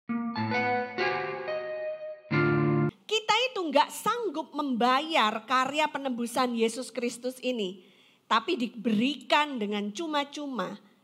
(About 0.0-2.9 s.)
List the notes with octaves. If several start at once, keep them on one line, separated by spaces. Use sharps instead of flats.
A#3
A2 A5
B4 F#5
F#4 G4 C5 F#5 G#5
D#5
A2 D3 D4 F4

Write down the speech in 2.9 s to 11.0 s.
kita itu nggak sanggup membayar karya penebusan Yesus Kristus ini, tapi diberikan dengan cuma-cuma.